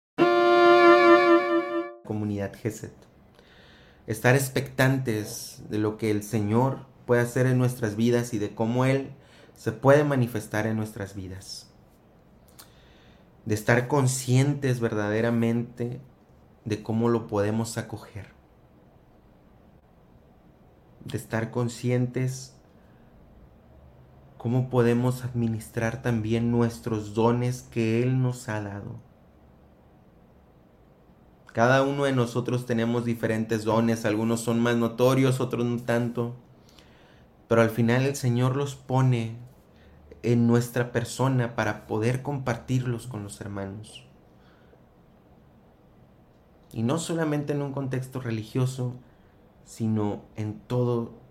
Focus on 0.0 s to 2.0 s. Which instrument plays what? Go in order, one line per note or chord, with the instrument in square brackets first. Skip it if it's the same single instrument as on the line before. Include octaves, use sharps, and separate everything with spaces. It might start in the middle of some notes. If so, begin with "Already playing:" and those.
[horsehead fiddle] F4 D5